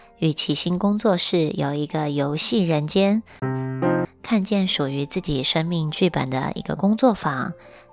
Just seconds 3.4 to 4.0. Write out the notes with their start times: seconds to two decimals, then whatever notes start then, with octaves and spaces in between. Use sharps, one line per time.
3.42 C3
3.82 F3 C4 D#4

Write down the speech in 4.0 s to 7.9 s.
看见属于自己生命剧本的一个工作坊，